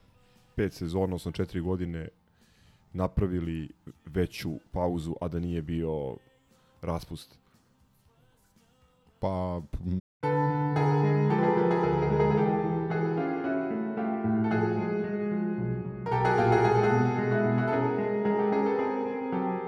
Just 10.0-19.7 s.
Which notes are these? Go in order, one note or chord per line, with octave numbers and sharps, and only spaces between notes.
D3 A4 B4
D3
D3 G#4 A#4
G#3
F3 G4 A4
B4
G#4 A#4
F3 A4 B4
G#4 A#4
D2 G#4 A#4
G#4 A#4
G#3
G#4 A#4
G#4
E3 G4 A4
E3
E3 F#4 G#4
C#4 F4 G4
C#4 E4 F#4
A3
A3 F4 G4
A2
A4
F3 F#4 G#4
G#3
G#3
F3
B1
B1
A#4
B1 G4 A4
F#4 G#4
A#2 F4 G4
F#4 G#4
G#3 G#4
A4
F#4 G#4
B2
G#3
E4 F#4
B2
E4 F#4
A4
C#4 G#4 A#4
G#3
G#3 G#4 A#4
G4 A4
C#4 G#4 A#4
A4 B4
C4 G#4 A#4
C4
F#3 G4 A4